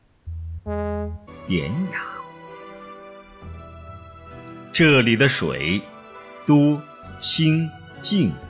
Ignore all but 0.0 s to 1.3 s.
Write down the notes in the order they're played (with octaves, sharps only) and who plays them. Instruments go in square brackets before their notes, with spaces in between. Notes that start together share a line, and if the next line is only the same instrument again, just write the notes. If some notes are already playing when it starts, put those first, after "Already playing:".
[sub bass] E2
[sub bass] E2 [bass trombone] G#3